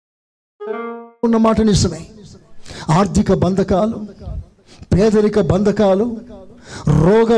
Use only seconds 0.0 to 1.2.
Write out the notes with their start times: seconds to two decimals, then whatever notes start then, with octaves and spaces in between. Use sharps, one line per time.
0.60 G#4
0.66 A3
0.72 A#3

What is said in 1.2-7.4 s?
ఉన్న మాట నిజమే. ఆర్థిక బంధకాలు పేదరిక బంధకాలు రోగ